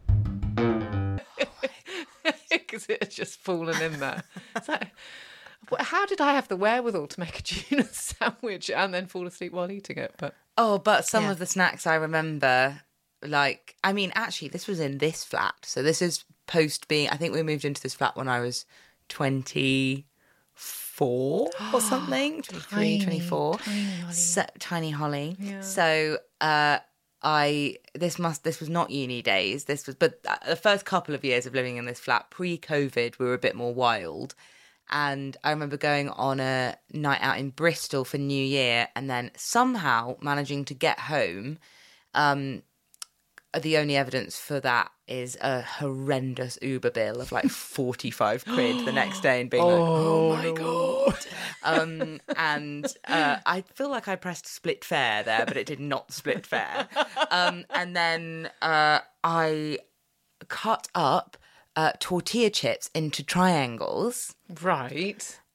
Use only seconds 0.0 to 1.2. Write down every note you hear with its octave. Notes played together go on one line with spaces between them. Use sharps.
G#2
G2
G#2
A#2
A2
G#2
G2